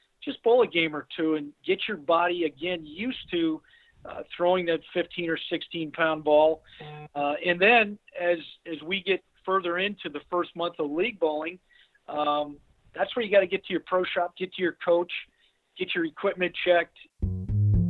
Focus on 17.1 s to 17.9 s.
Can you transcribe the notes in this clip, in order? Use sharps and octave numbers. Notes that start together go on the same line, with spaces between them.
F#2
G#2
F3